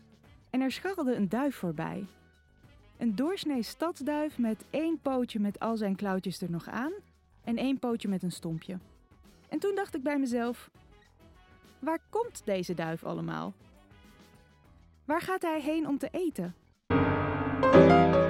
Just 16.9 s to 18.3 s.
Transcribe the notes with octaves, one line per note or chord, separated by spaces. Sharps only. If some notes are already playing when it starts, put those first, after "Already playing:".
Already playing: G1 F2 C#3 A#4
C5
F2 E3 G3 C#5
F5
C#5